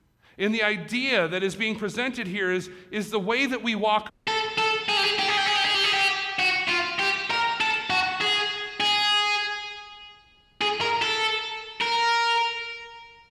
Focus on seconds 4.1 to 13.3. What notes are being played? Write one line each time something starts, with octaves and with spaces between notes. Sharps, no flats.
A4
A4
G#4
G4
G#4
G4
G#4
G4
G#4
G4
G#4
G4
G#4
G4
F#4
F4
G4
A#4
A4
F#4
G#4
G#4
G#4
A#4
A4
A#4